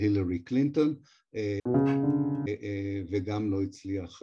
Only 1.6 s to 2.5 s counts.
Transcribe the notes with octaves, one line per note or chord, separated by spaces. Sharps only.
B2
C#3
D3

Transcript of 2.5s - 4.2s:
וגם לא הצליח